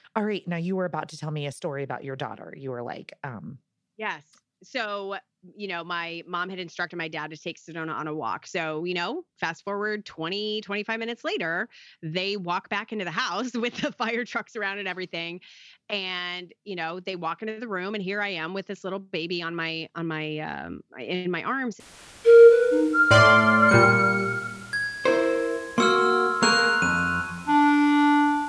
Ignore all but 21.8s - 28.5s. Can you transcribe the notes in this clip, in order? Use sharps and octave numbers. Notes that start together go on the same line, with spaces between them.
A#4
B4
D#4
F6
A2 D5 C6
A#2 G3 C#7
G#6
E4 A#4 C5
A#3 F#4 C6 E6 F6
A#3 G#4 A#4 C#6 F#6 F7
F2 D#7
D4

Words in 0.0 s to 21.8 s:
All right. Now you were about to tell me a story about your daughter. You were like, um, Yes. So you know, my mom had instructed my dad to take Sedona on a walk. So, you know, fast forward 20, 25 minutes later, they walk back into the house with the fire trucks around and everything. And, you know, they walk into the room and here I am with this little baby on my, on my, um, in my arms.